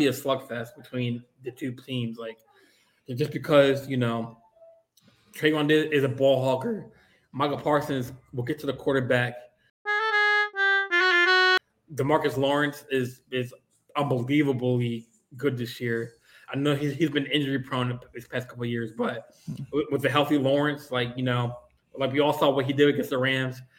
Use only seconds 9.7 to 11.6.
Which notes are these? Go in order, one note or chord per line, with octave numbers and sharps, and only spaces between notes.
G#4
A4
G#4
G4
F4
F#4
F4
F#4